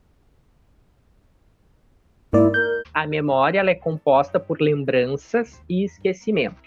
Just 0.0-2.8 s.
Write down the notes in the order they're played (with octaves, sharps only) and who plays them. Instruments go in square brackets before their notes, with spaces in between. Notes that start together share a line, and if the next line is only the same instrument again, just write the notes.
[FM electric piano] G#2 A#3 D5 [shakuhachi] E4
[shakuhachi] A#4 [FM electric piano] G6